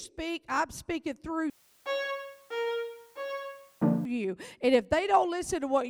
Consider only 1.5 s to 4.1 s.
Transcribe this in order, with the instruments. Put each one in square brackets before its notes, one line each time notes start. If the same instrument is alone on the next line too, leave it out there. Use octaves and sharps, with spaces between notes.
[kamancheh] C#5
A#4
C#5
[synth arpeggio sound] D3 F3 A#3 D4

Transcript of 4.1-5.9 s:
you. And if they don't listen to what